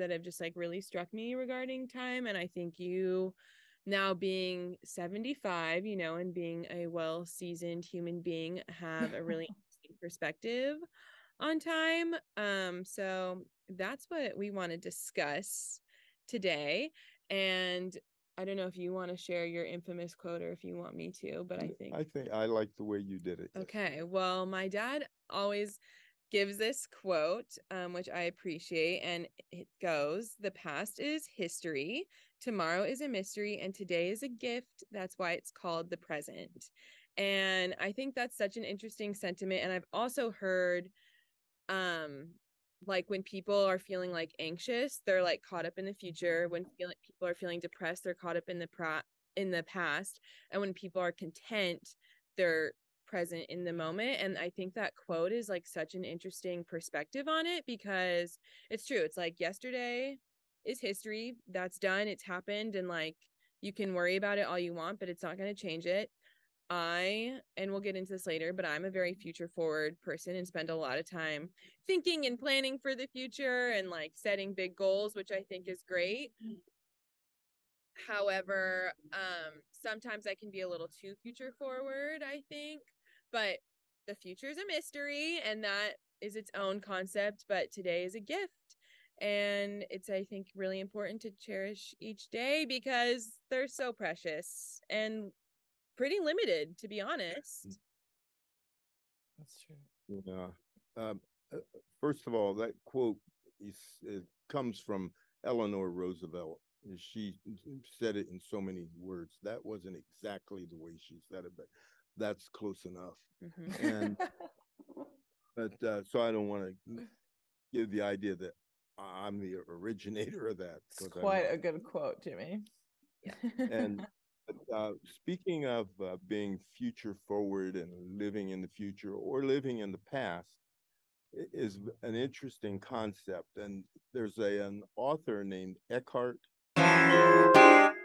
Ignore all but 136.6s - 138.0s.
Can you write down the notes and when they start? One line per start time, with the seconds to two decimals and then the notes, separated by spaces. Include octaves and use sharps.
136.76 F#2 E3 F3 C#4
137.10 E4 F4 G#4 C5
137.54 G#3 D4 G4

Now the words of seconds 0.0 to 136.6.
that have just like really struck me regarding time and i think you now being 75 you know and being a well seasoned human being have a really interesting perspective on time um so that's what we want to discuss today and I don't know if you want to share your infamous quote or if you want me to, but I think I think I like the way you did it. Okay. Well, my dad always gives this quote, um, which I appreciate, and it goes The past is history, tomorrow is a mystery, and today is a gift. That's why it's called the present. And I think that's such an interesting sentiment. And I've also heard, um, like when people are feeling like anxious, they're like caught up in the future. When feeling people are feeling depressed, they're caught up in the pra- in the past. And when people are content, they're present in the moment and i think that quote is like such an interesting perspective on it because it's true it's like yesterday is history that's done it's happened and like you can worry about it all you want but it's not going to change it. I and we'll get into this later but i'm a very future forward person and spend a lot of time thinking and planning for the future and like setting big goals which i think is great. However um sometimes i can be a little too future forward i think but the future is a mystery and that is its own concept but today is a gift. And it's i think really important to cherish each day because they're so precious and pretty limited to be honest. That's true. Yeah. Um, uh, first of all that quote is it comes from eleanor roosevelt she said it in so many words. That wasn't exactly the way she said it but that's close enough. Mm-hmm. And but uh, so I don't want to give the idea that I'm the originator of that. It's quite a good quote, Jimmy. Yeah. and uh, speaking of uh, being future forward and living in the future or living in the past, is an interesting concept. And there's a an author named Eckhart